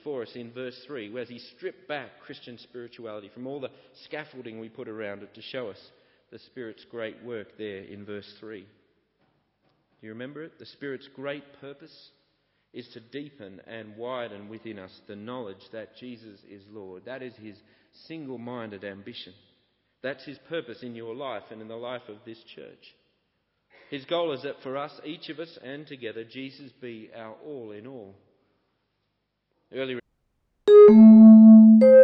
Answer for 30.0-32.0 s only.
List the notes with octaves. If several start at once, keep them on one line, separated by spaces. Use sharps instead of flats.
G#4
A3
C5